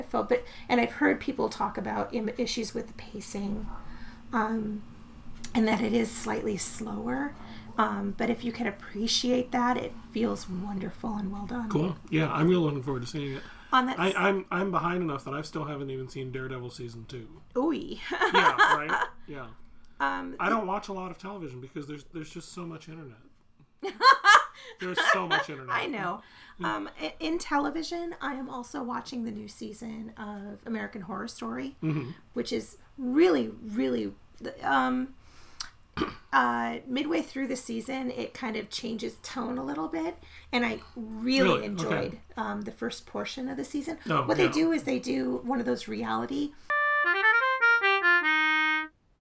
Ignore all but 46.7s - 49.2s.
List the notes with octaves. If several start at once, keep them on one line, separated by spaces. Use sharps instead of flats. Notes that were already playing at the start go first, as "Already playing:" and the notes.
Already playing: D5
F4
G4
A4
A#4
C5
A#4
G4
F4
D#4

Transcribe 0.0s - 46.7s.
It felt, but and I've heard people talk about issues with the pacing, um, and that it is slightly slower. Um, but if you can appreciate that, it feels wonderful and well done. Cool. Yeah, I'm really looking forward to seeing it. On that, I, I'm I'm behind enough that I still haven't even seen Daredevil season two. ooey. Yeah, right. Yeah. um, I don't watch a lot of television because there's there's just so much internet. there's so much internet. I know. Um, in television, I am also watching the new season of American Horror Story, which is really, really. Um, uh, midway through the season, it kind of changes tone a little bit, and I really, Really? enjoyed Okay. um, the first portion of the season. Oh, what yeah. they do is they do one of those reality